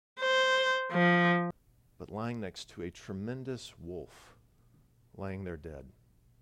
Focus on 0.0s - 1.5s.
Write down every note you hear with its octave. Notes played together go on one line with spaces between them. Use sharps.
C5
F3